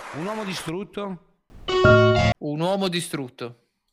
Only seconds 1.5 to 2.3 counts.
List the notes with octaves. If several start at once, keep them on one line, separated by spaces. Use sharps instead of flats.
F#4
A2 D#5 F6
D2 A2 F3 C#5 F5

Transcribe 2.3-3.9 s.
Un uomo distrutto.